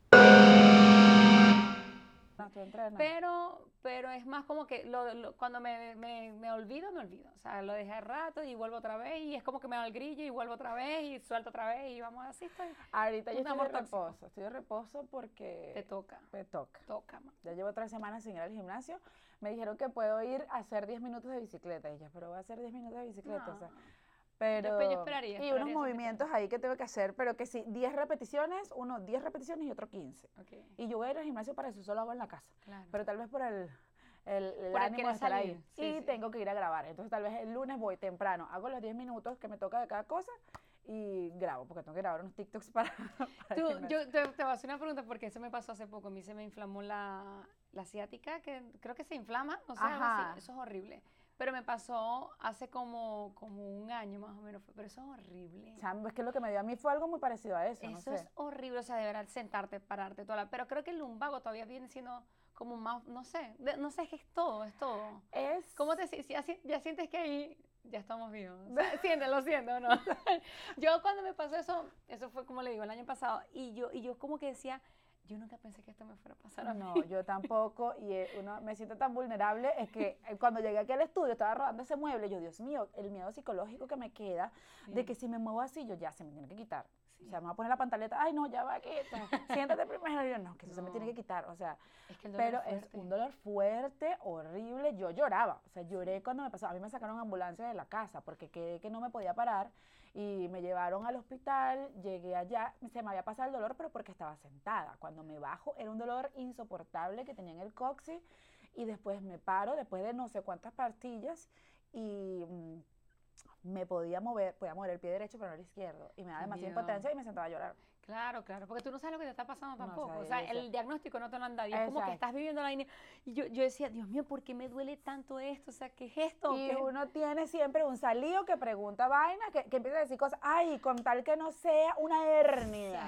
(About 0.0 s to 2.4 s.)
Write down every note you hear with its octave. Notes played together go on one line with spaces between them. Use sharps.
G3 G#3 A#3 B3 C5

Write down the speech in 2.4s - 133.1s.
entrenas, tú entrenas. Pero, pero es más como que lo- lo- cuando me, me, me olvido, me olvido. O sea, lo dejé al rato y vuelvo otra vez y es como que me da el grillo y vuelvo otra vez y suelto otra vez y vamos así, estoy. Ahorita yo estoy de tóxico. reposo. Estoy de reposo porque... Te toca, Me toca. toca. Ya llevo tres semanas sin ir al gimnasio. Me dijeron que puedo ir a hacer 10 minutos de bicicleta. Y yo, pero voy a hacer 10 minutos de bicicleta. o sea, No. pero, Yo- yo esperaría, y esperaría unos eso que movimientos ahí que tengo que hacer, pero que sí, 10 repeticiones, uno 10 repeticiones y otro 15. Ok, Y yo voy a ir al gimnasio para eso, solo hago en la casa. claro. Pero tal vez por el, el, el Por el ánimo querer de estar ahí. salir, sí, y sí. tengo que ir a grabar. Entonces tal vez el lunes voy temprano, hago los 10 minutos que me toca de cada cosa y grabo, porque tengo que grabar unos TikToks para... para el Tú, yo te, te voy a hacer una pregunta porque eso me pasó hace poco. A mí se me inflamó la, la ciática, que creo que se inflama, no sé, así. Eso es horrible. Pero me pasó hace como, como un año más o menos, pero eso es horrible. Chamo, es que lo que me dio a mí fue algo muy parecido a eso, no Eso sé. es horrible, o sea, de verdad, sentarte, pararte, toda la... Pero creo que el lumbago todavía viene siendo como más, no sé, de- no sé, es que es todo, es todo. Es... ¿Cómo te si- ya, ya sientes que ahí ya estamos vivos? O sea, sientes, lo siento, ¿no? yo cuando me pasó eso, eso fue como le digo, el año pasado, y yo, y yo como que decía, Yo nunca pensé que esto me fuera a pasar a mí. No, yo tampoco. Y eh, uno me siento tan vulnerable. Es que eh, cuando llegué aquí al estudio, estaba rodando ese mueble. Yo, Dios mío, el miedo psicológico que me queda de que si me muevo así, yo ya se me tiene que quitar. O sea, me voy a poner la pantaleta. Ay, no, ya va, quita. Siéntate primero. Y yo, no, que eso se me tiene que quitar. O sea, Es que pero es un dolor fuerte, horrible. Yo lloraba. O sea, lloré cuando me pasó. A mí me sacaron ambulancia de la casa porque quedé que no me podía parar. Y me llevaron al hospital. Llegué allá. Se me había pasado el dolor, pero porque estaba sentada. Cuando me bajo, era un dolor insoportable que tenía en el coxis. Y después me paro, después de no sé cuántas pastillas. Y. me podía mover, podía mover el pie derecho, pero no el izquierdo. Y me daba demasiada Dios. impotencia y me sentaba a llorar. Claro, claro, porque tú no sabes lo que te está pasando tampoco. o sea, el diagnóstico no te lo han dado. Y es como que estás viviendo la vaina. Y yo, yo decía, Dios mío, ¿por qué me duele tanto esto? O sea, ¿qué es esto? Y ¿Qué- uno tiene siempre un salío que pregunta vainas, que, que empieza a decir cosas, ay, con tal que no sea una hernia.